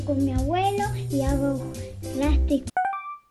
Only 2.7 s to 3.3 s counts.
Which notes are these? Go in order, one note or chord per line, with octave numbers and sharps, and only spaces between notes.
F#5
G5
D6